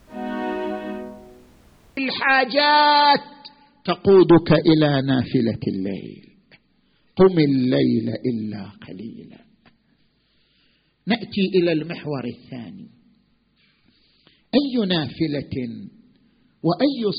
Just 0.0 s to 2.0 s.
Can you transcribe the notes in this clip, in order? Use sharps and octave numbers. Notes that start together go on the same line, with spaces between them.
G#3 B3 D#4 F#4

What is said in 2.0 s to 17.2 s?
الحاجات تقودك إلى نافلة الليل. قم الليل إلا قليلا. نأتي إلى المحور الثاني. أي نافلة وأي